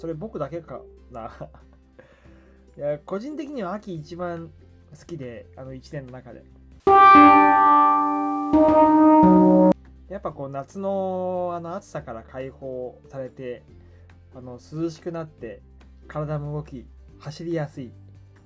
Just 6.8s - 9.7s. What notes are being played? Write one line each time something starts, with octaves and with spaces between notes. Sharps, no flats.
G4
D4
D#4
D#4
F#3